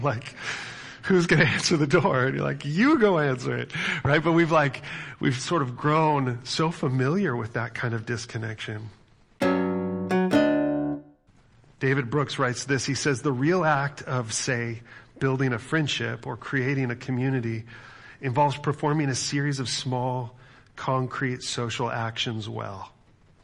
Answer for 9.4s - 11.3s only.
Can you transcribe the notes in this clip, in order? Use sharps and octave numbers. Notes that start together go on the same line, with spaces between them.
G2 F#3 C#4
F#3
D2 D4 D#5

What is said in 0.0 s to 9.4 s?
Like, who's going to answer the door? And you're like, you go answer it, right? But we've like, we've sort of grown so familiar with that kind of disconnection.